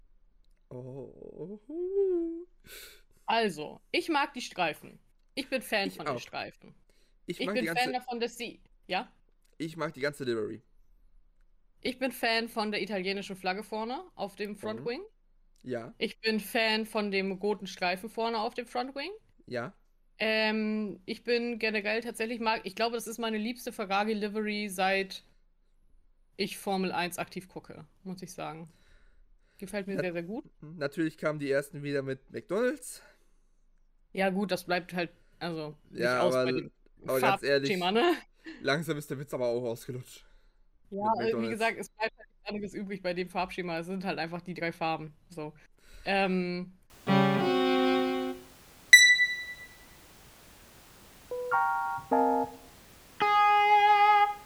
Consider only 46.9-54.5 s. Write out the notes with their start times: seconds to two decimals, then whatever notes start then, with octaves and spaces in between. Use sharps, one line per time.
47.07 C#3 G3
47.41 C4 F#4
48.93 B6
51.31 B4
51.52 G5 A#5 C#6 F6
52.11 C4 A#4 D#5 F5 G#5 A5
53.22 G#4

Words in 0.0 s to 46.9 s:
Oh. Also, ich mag die Streifen. Ich bin Fan ich von auch. den Streifen. Ich, ich bin ganze... Fan davon, dass sie. Ja? Ich mag die ganze Livery. Ich bin Fan von der italienischen Flagge vorne auf dem Frontwing. Mhm. Ja. Ich bin Fan von dem roten Streifen vorne auf dem Frontwing. Ja. Ähm, ich bin generell tatsächlich mag, ich glaube, das ist meine liebste Ferrari Livery seit ich Formel 1 aktiv gucke, muss ich sagen. Gefällt mir Na sehr, sehr gut. Natürlich kamen die ersten wieder mit McDonalds. Ja, gut, das bleibt halt, also, ja, aber, aber ganz ehrlich, ne? langsam ist der Witz aber auch ausgelutscht. Ja, wie gesagt, es bleibt halt nichts anderes übrig bei dem Farbschema. Es sind halt einfach die drei Farben. So. Ähm,